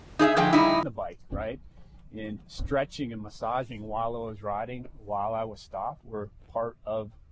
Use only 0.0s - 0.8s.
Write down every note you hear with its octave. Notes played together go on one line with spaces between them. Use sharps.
D#4 G#4 D#5 E5
D3 F3 G#3 G5
G3 D#4 E4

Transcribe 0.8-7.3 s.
the bike, right? And stretching and massaging while I was riding, while I was stopped, were part of